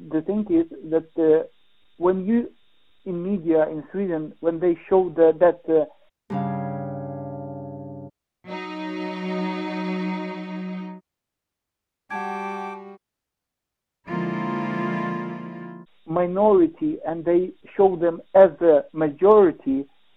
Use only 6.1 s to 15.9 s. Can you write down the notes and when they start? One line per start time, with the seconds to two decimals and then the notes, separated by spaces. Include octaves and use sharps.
6.30 G2 C#3 F5
8.48 F#3 D#4
12.10 G3 F#4 F#5 G5 A5 D6 G#6
14.08 D3 F3 G#3 A#3 E4 F4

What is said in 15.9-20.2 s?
minority and they show them as a majority,